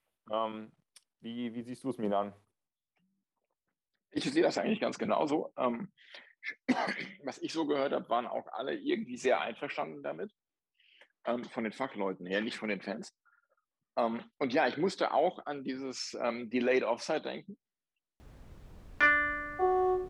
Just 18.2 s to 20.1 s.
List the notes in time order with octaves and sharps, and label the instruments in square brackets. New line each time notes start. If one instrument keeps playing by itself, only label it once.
[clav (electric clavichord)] D4
[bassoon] F#4